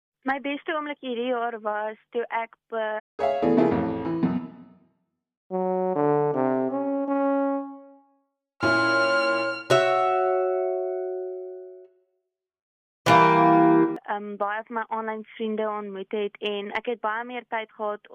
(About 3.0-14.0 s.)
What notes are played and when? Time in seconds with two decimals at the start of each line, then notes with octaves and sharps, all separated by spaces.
3.19 G#4 C#5 E5 F5
3.42 B2 E3 A3 G#4 D5
3.57 C#3 F3 A#3 E4 F4 G#4
3.71 A1 F2
4.05 E3
4.23 F#2 B2
5.52 F#3
5.96 D3
6.34 C3
6.71 C#4
7.08 C#4
8.62 A#2 C#4 E4 C#5 F6
9.70 F#4 C#5 E5
13.06 E3 G3 A#3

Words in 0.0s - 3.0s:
My beste oomblik hierdie jaar was toe ek be,